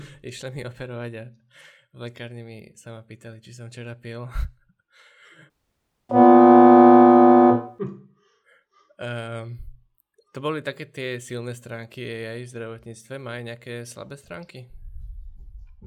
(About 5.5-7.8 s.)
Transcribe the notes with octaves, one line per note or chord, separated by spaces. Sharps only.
A#2 B3